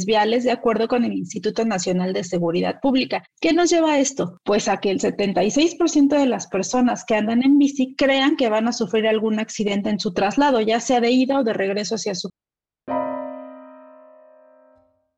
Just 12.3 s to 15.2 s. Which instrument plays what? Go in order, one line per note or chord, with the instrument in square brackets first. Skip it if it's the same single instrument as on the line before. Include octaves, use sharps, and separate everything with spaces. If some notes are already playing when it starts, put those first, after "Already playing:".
[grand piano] C4 D5 D#5 F5 A#5 B5